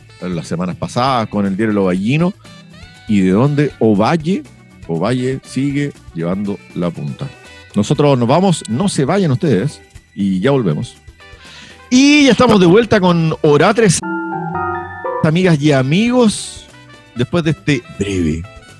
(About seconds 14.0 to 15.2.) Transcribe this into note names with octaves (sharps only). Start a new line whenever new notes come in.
F#3 E4 A5 F6
E3 F#4 G5 G#5
F#2 F4 F#5 A#5 D#6 F6
A6
F#4 B4 C5 A#5 B5 D6